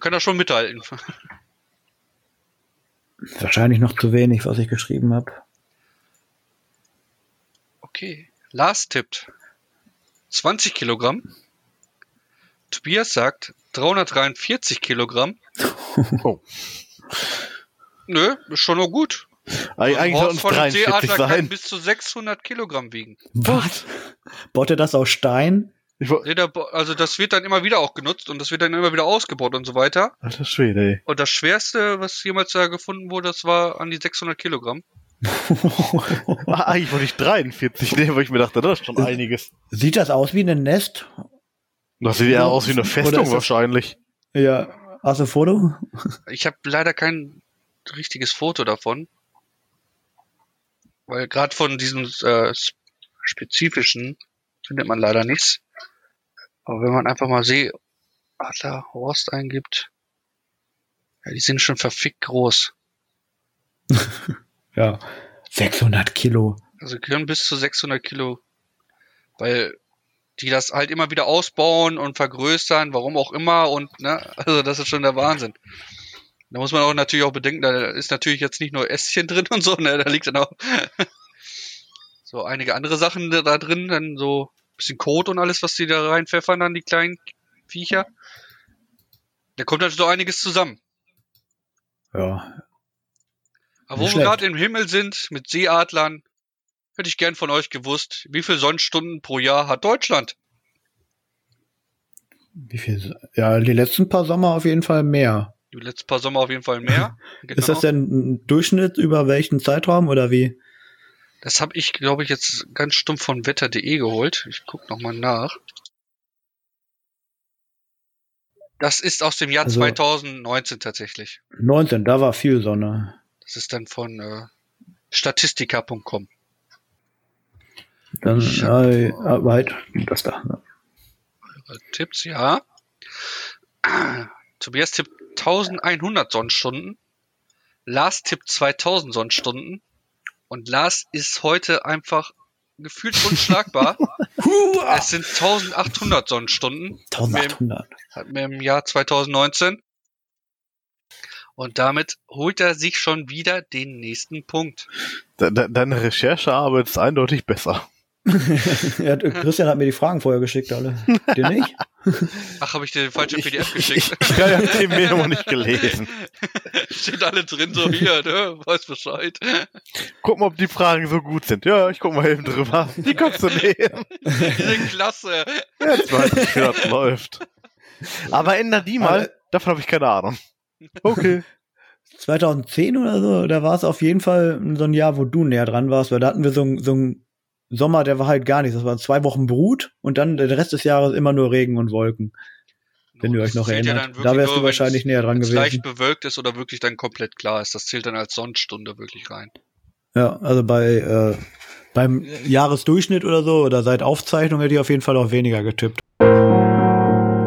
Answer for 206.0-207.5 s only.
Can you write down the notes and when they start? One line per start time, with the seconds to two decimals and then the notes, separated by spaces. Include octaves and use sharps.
206.20 A2 A#4 C5
206.50 F#3
206.78 F#3
207.08 A2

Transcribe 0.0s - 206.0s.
kann da schon mithalten. Wahrscheinlich noch zu wenig, was ich geschrieben habe. Okay. Lars tippt 20 Kilogramm. Tobias sagt 343 Kilogramm. Oh. Nö, ist schon noch gut. Eig- Eigentlich soll uns von einem 43 Seeadler kann sein. bis zu 600 Kilogramm wiegen. Was? Baut er das aus Stein? Also das wird dann immer wieder auch genutzt und das wird dann immer wieder ausgebaut und so weiter. Alter Schwede, ey. Und das schwerste, was jemals da gefunden wurde, das war an die 600 Kilogramm. Ah, eigentlich wollte ich 43 nehmen, weil ich mir dachte, das ist schon einiges. Sieht das aus wie ein Nest? Das sieht eher aus wie eine Festung wahrscheinlich. Ja. Hast du ein Foto? Ich habe leider kein richtiges Foto davon. Weil gerade von diesem äh, spezifischen findet man leider nichts. Aber wenn man einfach mal Seeadler Horst eingibt, ja, die sind schon verfickt groß. Ja. 600 Kilo. Also können bis zu 600 Kilo, weil die das halt immer wieder ausbauen und vergrößern, warum auch immer und ne, also das ist schon der Wahnsinn. Da muss man auch natürlich auch bedenken, da ist natürlich jetzt nicht nur Ästchen drin und so, ne, da liegt dann auch so einige andere Sachen da drin, dann so ein bisschen Kot und alles, was die da reinpfeffern, dann die kleinen Viecher. Da kommt halt so einiges zusammen. Ja. Aber wo Nicht wir gerade im Himmel sind mit Seeadlern, hätte ich gern von euch gewusst, wie viele Sonnenstunden pro Jahr hat Deutschland? Wie viel? Ja, die letzten paar Sommer auf jeden Fall mehr. Die letzten paar Sommer auf jeden Fall mehr. Genau. Ist das denn ein Durchschnitt über welchen Zeitraum oder wie? Das habe ich, glaube ich, jetzt ganz stumpf von wetter.de geholt. Ich guck noch mal nach. Das ist aus dem Jahr Also- 2019 tatsächlich. 19, da war viel Sonne. Das ist dann von äh, statistika.com. Dann äh, äh, weit, das da. ne? Tipps, ja. Tobias tippt 1100 Sonnenstunden. Lars tippt 2000 Sonnenstunden. Und Lars ist heute einfach gefühlt unschlagbar. es sind 1800 Sonnenstunden. 1800. hatten wir im Jahr 2019. Und damit holt er sich schon wieder den nächsten Punkt. De de deine Recherchearbeit ist eindeutig besser. ja, Christian hat mir die Fragen vorher geschickt, alle. Dir nicht? Ach, habe ich dir die falsche Ich, PDF ich, geschickt? ich, ich habe die Memo nicht gelesen. Steht alle drin, so hier, ne? Weiß Bescheid. Guck mal, ob die Fragen so gut sind. Ja, ich guck mal eben drüber. Die kannst du nehmen. Die sind klasse. Jetzt weiß ich, wie das läuft. Aber änder die mal. Aber- Davon habe ich keine Ahnung. Okay. 2010 oder so, da war es auf jeden Fall so ein Jahr, wo du näher dran warst, weil da hatten wir so, ein- so einen Sommer, der war halt gar nichts. Das waren zwei Wochen Brut und dann der Rest des Jahres immer nur Regen und Wolken, wenn ihr euch noch ja erinnert. dann da wärst du nur, wahrscheinlich wenn's- näher dran gewesen. leicht bewölkt ist oder wirklich dann komplett klar ist. Das zählt dann als Sonnenstunde wirklich rein. Ja, also bei äh, beim Jahresdurchschnitt oder so oder seit Aufzeichnung hätte ich auf jeden Fall auch weniger getippt,